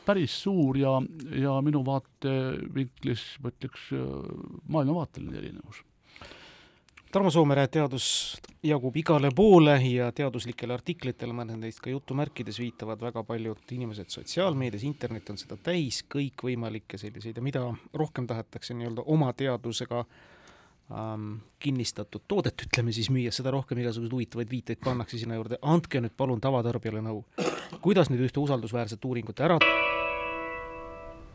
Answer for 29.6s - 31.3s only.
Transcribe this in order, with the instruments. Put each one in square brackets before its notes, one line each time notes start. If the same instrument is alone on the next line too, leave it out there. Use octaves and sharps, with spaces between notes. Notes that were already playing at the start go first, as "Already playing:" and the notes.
[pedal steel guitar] E4 B4 C#5 D5 E5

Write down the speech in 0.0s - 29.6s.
päris suur ja, ja minu vaatevinklis ma ütleks maailmavaateline erinevus. Tarmo Soomere teadus jagub igale poole ja teaduslikele artiklitele, mõned neist ka jutumärkides viitavad väga paljud inimesed sotsiaalmeedias, internet on seda täis, kõikvõimalikke selliseid ja mida rohkem tahetakse nii-öelda oma teadusega äh, ähm, kinnistatud toodet, ütleme siis müüa, seda rohkem igasuguseid huvitavaid viiteid pannakse sinna juurde, andke nüüd palun tavatarbijale nõu. kuidas nüüd ühte usaldusväärset uuringut ära